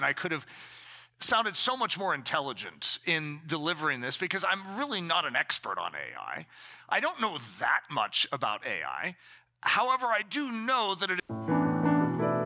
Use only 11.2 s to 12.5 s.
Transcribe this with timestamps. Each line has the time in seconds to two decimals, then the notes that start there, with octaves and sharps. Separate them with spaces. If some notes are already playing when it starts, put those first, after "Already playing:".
11.29 A2
11.48 E3 B3 D4
11.65 A2
11.83 E3 B3 D4
12.01 B2
12.19 A3 E4 B4 D5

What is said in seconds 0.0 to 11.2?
And I could have sounded so much more intelligent in delivering this because I'm really not an expert on AI. I don't know that much about AI. However, I do know that it